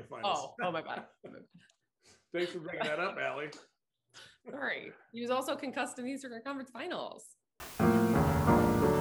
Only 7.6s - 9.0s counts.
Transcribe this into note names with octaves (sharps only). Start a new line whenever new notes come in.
A2 F3 A#3
F1 D#2 C#3
A1 G#2 F3 A#3 D4
D3 F#3 A3 D4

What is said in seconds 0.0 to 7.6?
Oh, oh my god. Thanks for bringing that up, Allie. Sorry, he was also concussed in the Eastern Conference Finals